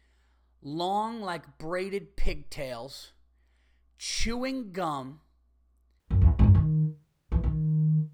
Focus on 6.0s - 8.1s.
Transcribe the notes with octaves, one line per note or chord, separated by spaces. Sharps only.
F#2
E2
G#2
F#2
D#3
E3
D#3